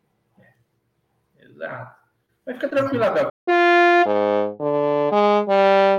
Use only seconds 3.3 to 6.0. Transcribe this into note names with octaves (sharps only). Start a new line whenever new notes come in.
F4
G#2
D3
G#3
G3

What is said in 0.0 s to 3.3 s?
É. Exato. Mas fica tranquilo, Abel.